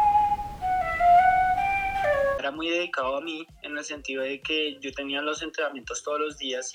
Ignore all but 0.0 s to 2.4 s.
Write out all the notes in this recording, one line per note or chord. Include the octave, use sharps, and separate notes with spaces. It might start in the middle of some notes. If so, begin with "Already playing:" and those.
Already playing: G#5
F#5
E5
F5
F#5
G5
G5
D5
C#5